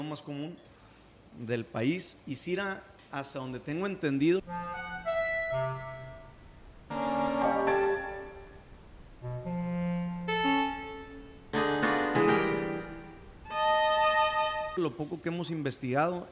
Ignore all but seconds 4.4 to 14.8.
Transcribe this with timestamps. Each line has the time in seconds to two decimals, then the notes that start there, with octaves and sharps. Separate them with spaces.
4.47 F3
4.75 F#5
5.06 E5
5.52 C3
6.90 D3 A#3 C#4
7.41 G3 G4 D#5 F5 A5 C#6
7.67 A4 G#6 A6 D7
9.21 B2
9.46 F3
10.28 A4
10.45 C#4
11.53 D3 D4 D#4 G#4
11.82 B3 D4 F4 F#4
12.15 E3 G#3 G#4
12.28 G3 G4 A#4 G5
13.49 D#5 A5